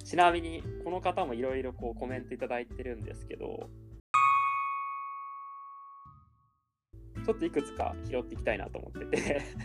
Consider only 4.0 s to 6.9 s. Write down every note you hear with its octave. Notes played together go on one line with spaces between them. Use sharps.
C#6 D#6